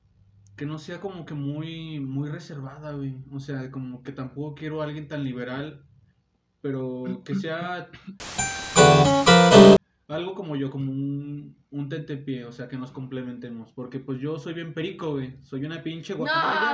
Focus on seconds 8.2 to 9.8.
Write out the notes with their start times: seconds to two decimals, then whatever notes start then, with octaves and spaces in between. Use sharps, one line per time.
8.39 G5
8.76 E2 D3 F#4 B4 G5 D6
9.05 C#4
9.26 F3 A#4 B4 B5 D6
9.51 C#2 G2 A3 D4 D#4 B4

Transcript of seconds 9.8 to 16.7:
algo como yo, como un, un tentepié, o sea, que nos complementemos. Porque pues yo soy bien perico, güey. Soy una pinche guacamaya.